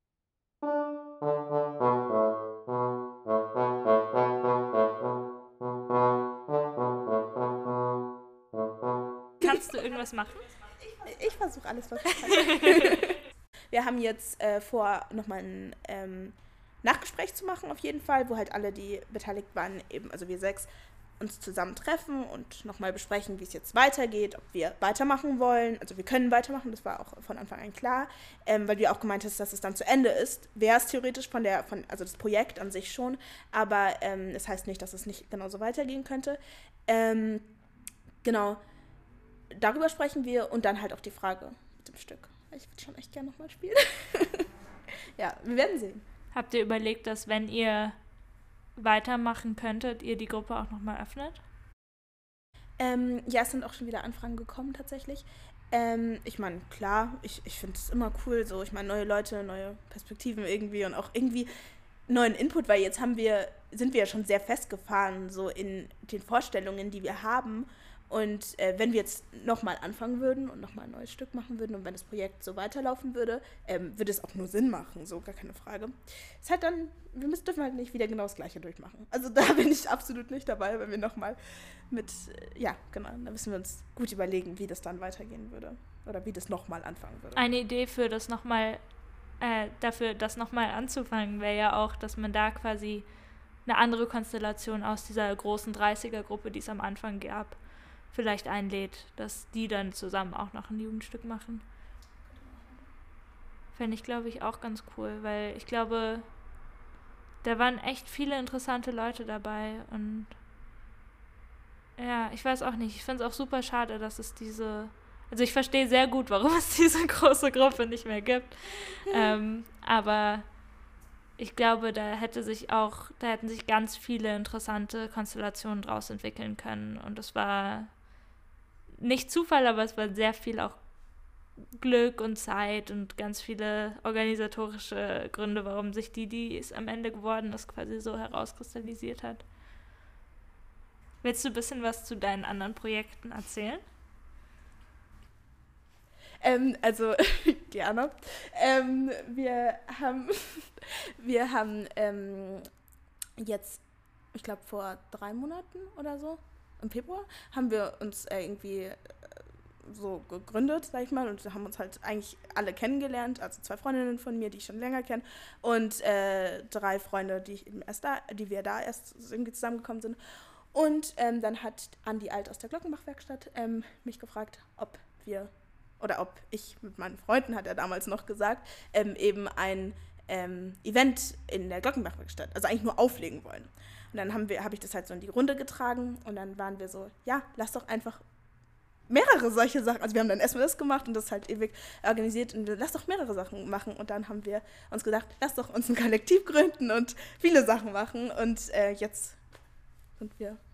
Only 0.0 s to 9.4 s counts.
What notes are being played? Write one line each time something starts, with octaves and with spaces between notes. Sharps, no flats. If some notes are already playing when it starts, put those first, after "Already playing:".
D4
D3
D3
B2
A2
B2
A2
B2
A2
B2
B2
A2
B2
B2
B2
D3
B2
A2
B2
B2
A2
B2